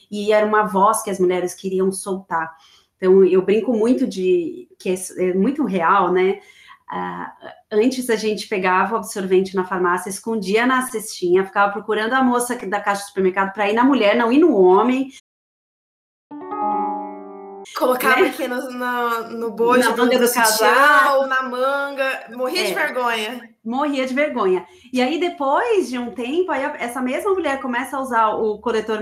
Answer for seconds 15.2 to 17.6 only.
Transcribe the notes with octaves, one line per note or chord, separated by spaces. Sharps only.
D4
F#4
G#4
G#3
G3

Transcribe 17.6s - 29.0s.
Colocava né? aqui no, no, no bojo na do, manga do casal, na manga, morria é, de vergonha. Morria de vergonha. E aí, depois de um tempo, aí essa mesma mulher começa a usar o coletor